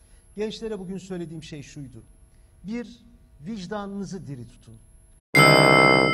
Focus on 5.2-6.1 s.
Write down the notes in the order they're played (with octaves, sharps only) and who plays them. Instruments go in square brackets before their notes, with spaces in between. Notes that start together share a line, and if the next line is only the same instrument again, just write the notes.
[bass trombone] C2 [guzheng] D3 D#3 G#3 [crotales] E6 C7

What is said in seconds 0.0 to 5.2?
Gençlere bugün söylediğim şey şuydu. Bir, vicdanınızı diri tutun.